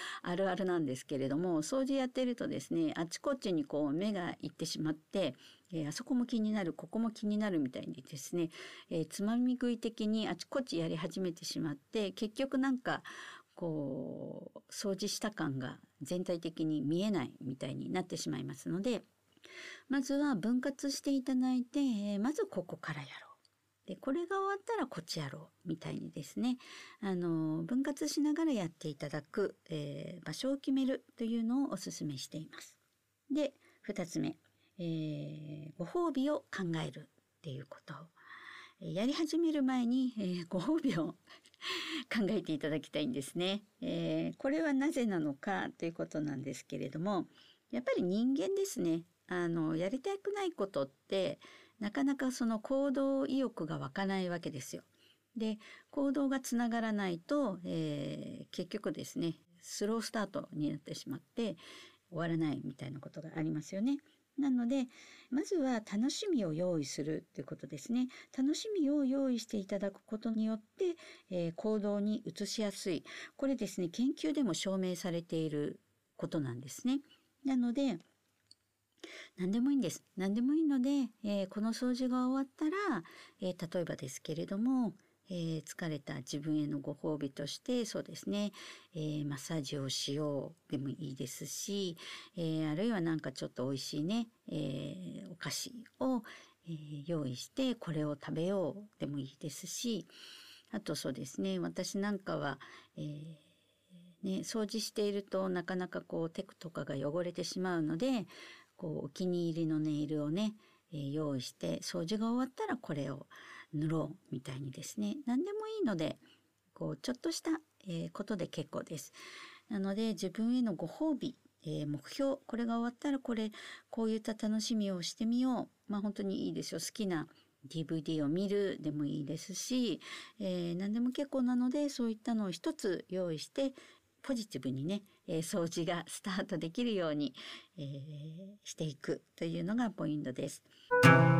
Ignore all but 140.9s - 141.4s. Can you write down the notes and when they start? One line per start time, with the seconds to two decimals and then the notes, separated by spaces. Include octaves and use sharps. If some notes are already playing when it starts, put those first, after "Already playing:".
Already playing: B4
141.03 C3 E3